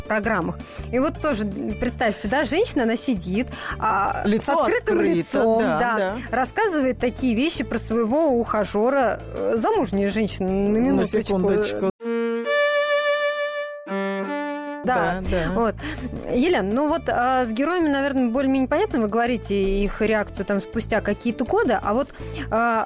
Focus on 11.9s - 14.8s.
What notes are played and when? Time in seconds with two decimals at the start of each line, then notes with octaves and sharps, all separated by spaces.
12.02 A#3
12.47 D5
13.88 G3
14.26 D4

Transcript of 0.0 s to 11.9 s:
программах. И вот тоже представьте, да, женщина, она сидит а, Лицо с открытым открыто, лицом, да, да, да. рассказывает такие вещи про своего ухажера, э, замужняя женщина, на минуточку. секундочку,